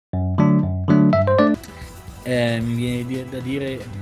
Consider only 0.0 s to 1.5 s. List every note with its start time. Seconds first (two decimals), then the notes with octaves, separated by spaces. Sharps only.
0.13 F#2
0.38 D3 F#3 A3 D4
0.63 F#2
0.88 D3 F#3 A3 D4
1.13 G2 E5
1.27 C5
1.39 A3 D4 D5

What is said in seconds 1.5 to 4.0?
eh, mi viene da dire